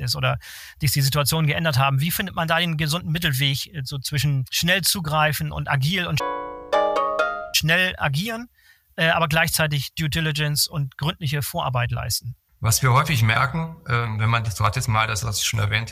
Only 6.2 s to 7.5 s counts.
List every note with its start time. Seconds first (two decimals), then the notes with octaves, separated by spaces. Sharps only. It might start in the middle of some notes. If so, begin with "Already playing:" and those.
Already playing: D3 F3 B4 C#5
6.73 D#3 G#3 D5
6.96 C#5 D#5
7.19 D#5 F5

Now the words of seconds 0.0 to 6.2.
ist oder sich die Situation geändert haben. Wie findet man da den gesunden Mittelweg äh, so zwischen schnell zugreifen und agil und